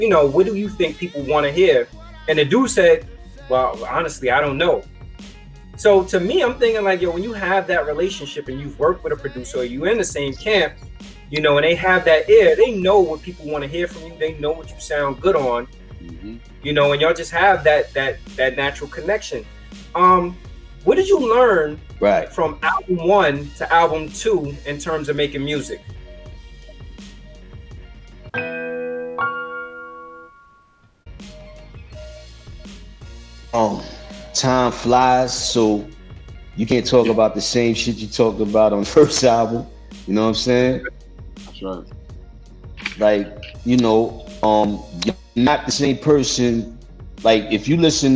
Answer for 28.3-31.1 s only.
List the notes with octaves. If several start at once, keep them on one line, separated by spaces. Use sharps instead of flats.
E3 B3 G6 D#7
C#6 F6